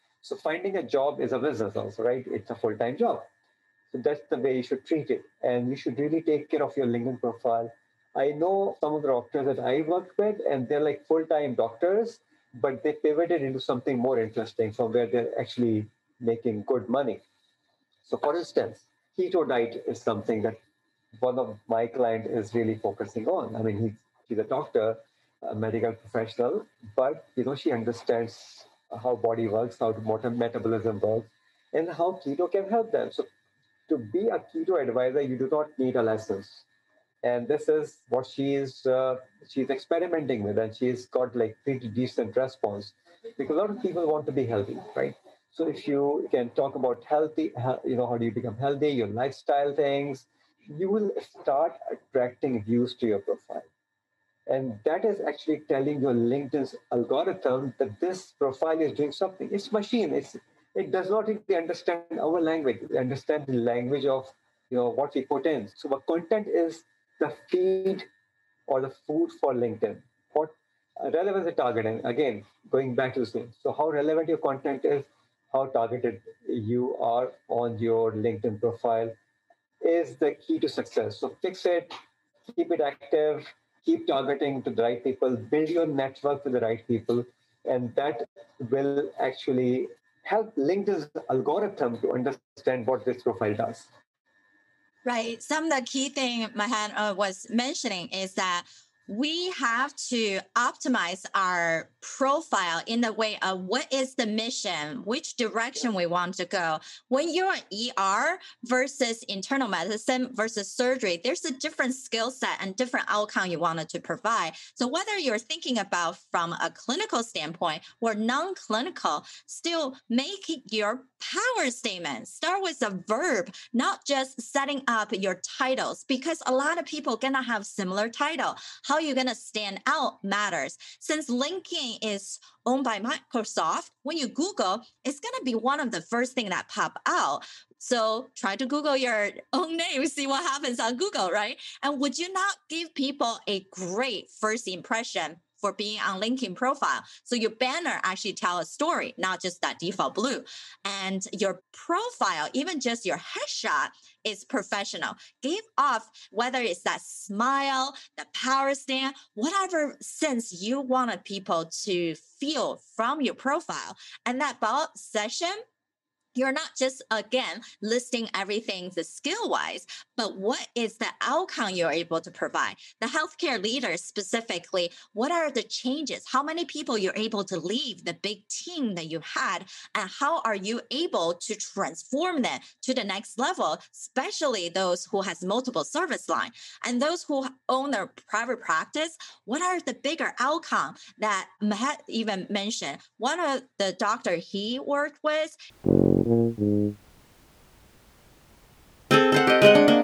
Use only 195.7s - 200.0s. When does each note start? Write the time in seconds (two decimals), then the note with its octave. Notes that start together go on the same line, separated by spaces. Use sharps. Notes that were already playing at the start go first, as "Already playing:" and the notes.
195.84 F#1
196.25 A#2
196.58 G#2
199.11 C4 G#4 A4
199.32 A4 C5 F#5
199.47 G4 D#5
199.62 G#3 G#4 D#5 F#5
199.75 D4
199.88 A#3